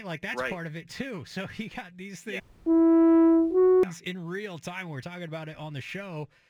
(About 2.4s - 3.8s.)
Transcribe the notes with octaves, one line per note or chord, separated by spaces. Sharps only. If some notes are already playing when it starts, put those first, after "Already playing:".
E4
F#4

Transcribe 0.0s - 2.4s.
Like that's Right. part of it too. So you got these Yeah.